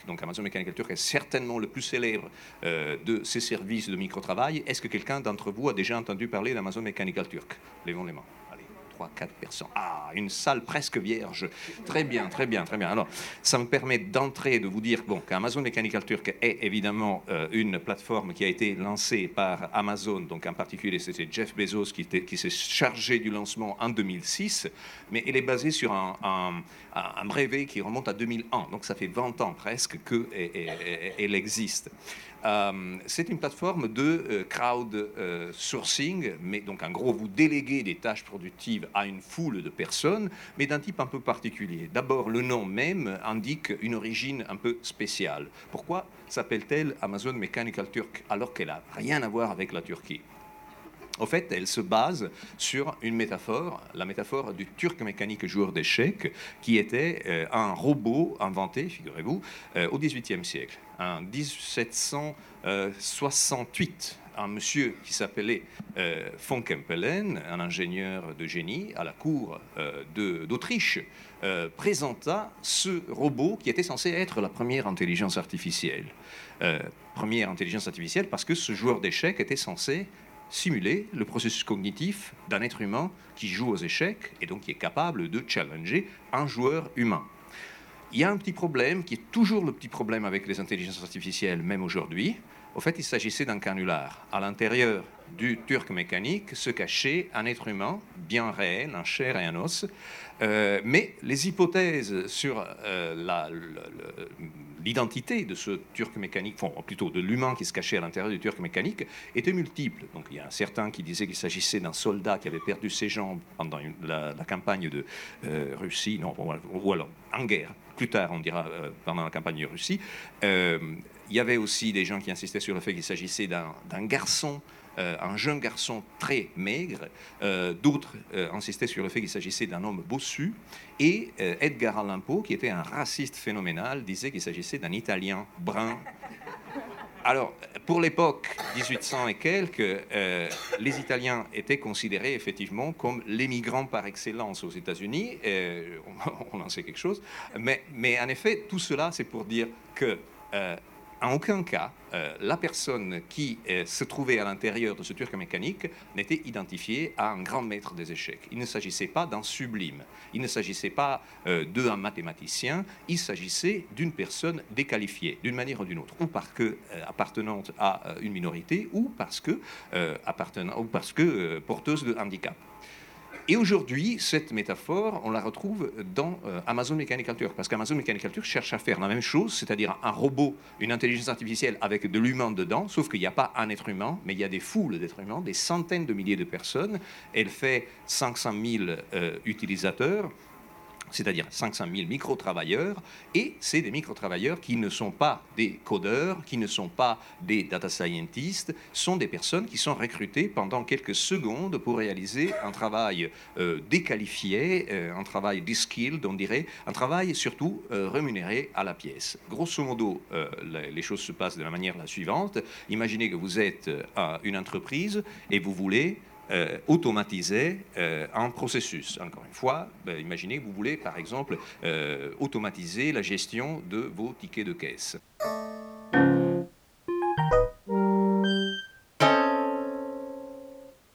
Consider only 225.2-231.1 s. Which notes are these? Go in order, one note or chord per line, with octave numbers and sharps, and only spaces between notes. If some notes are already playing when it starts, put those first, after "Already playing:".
A3 D5 D#5
C#2 G#2 F3 A#3 C#4 B4
F4
G#5
D#3 G5 A#5 G6
D1 B4 D#5
G3 A#4
G6
C4 C#4 A4 D#5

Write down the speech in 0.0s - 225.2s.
Donc Amazon Mechanical Turk est certainement le plus célèbre de ces services de micro-travail. Est-ce que quelqu'un d'entre vous a déjà entendu parler d'Amazon Mechanical Turk? Levons les mains. 3, 4 personnes. Ah, une salle presque vierge. Très bien, très bien, très bien. Alors, ça me permet d'entrer, de vous dire bon, qu'Amazon Mechanical Turk est évidemment euh, une plateforme qui a été lancée par Amazon, donc en particulier c'était Jeff Bezos qui, s'est chargé du lancement en 2006, mais elle est basée sur un, un, brevet qui remonte à 2001, donc ça fait 20 ans presque qu'elle existe. Euh, c'est une plateforme de euh, crowd sourcing, mais donc en gros vous déléguez des tâches productives à une foule de personnes, mais d'un type un peu particulier. D'abord, le nom même indique une origine un peu spéciale. Pourquoi s'appelle-t-elle Amazon Mechanical Turk alors qu'elle n'a rien à voir avec la Turquie? En fait, elle se base sur une métaphore, la métaphore du turc mécanique joueur d'échecs, qui était euh, un robot inventé, figurez-vous, euh, au XVIIIe siècle, en 1768 un monsieur qui s'appelait euh, von Kempelen, un ingénieur de génie à la cour euh, d'Autriche, euh, présenta ce robot qui était censé être la première intelligence artificielle. première intelligence artificielle parce que ce joueur d'échecs était censé simuler le processus cognitif d'un être humain qui joue aux échecs et donc qui est capable de challenger un joueur humain. Il y a un petit problème qui est toujours le petit problème avec les intelligences artificielles, même aujourd'hui, au fait, il s'agissait d'un canular. À l'intérieur du turc mécanique se cachait un être humain, bien réel, un chair et un os. Euh, mais les hypothèses sur euh, l'identité de ce turc mécanique, enfin, plutôt de l'humain qui se cachait à l'intérieur du turc mécanique, étaient multiples. Donc il y a certains qui disaient qu'il s'agissait d'un soldat qui avait perdu ses jambes pendant la, campagne de euh, Russie, non, ou alors en guerre, plus tard on dira pendant la campagne de Russie. Il y avait aussi des gens qui insistaient sur le fait qu'il s'agissait d'un garçon, euh, un jeune garçon très maigre. Euh, d'autres euh, insistaient sur le fait qu'il s'agissait d'un homme bossu. Et Edgar Allan Poe, qui était un raciste phénoménal, disait qu'il s'agissait d'un Italien brun. Alors, pour l'époque, 1800 et quelques, les Italiens étaient considérés effectivement comme les migrants par excellence aux États-Unis. on, en sait quelque chose. Mais, mais en effet, tout cela, c'est pour dire que en aucun cas, euh, la personne qui euh, se trouvait à l'intérieur de ce turc mécanique n'était identifiée à un grand maître des échecs. Il ne s'agissait pas d'un sublime, il ne s'agissait pas euh, d'un mathématicien, il s'agissait d'une personne déqualifiée, d'une manière ou d'une autre, ou parce que appartenante à une minorité, ou parce que, ou parce que porteuse de handicap. Et aujourd'hui, cette métaphore, on la retrouve dans euh, Amazon Mechanical Turk, parce qu'Amazon Mechanical Turk cherche à faire la même chose, c'est-à-dire un robot, une intelligence artificielle avec de l'humain dedans, sauf qu'il n'y a pas un être humain, mais il y a des foules d'êtres humains, des centaines de milliers de personnes. Elle fait 500 000 euh, utilisateurs c'est-à-dire 500 000 micro-travailleurs, et c'est des micro-travailleurs qui ne sont pas des codeurs, qui ne sont pas des data scientists, sont des personnes qui sont recrutées pendant quelques secondes pour réaliser un travail euh, déqualifié, euh, un travail de-skilled, on dirait, un travail surtout euh, rémunéré à la pièce. Grosso modo, les choses se passent de la manière suivante. Imaginez que vous êtes une entreprise et vous voulez euh, automatiser euh, un processus. Encore une fois, ben, imaginez que vous voulez, par exemple, euh, automatiser la gestion de vos tickets de caisse.